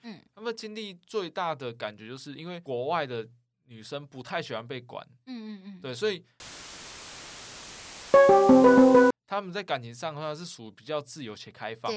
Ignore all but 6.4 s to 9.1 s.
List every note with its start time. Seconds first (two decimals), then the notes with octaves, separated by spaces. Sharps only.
8.14 C#5
8.29 G4
8.49 C4
8.64 B4
8.77 C4
8.95 B4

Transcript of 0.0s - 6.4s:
嗯，他们经历最大的感觉就是因为国外的。女生不太喜欢被管，嗯嗯嗯，对，所以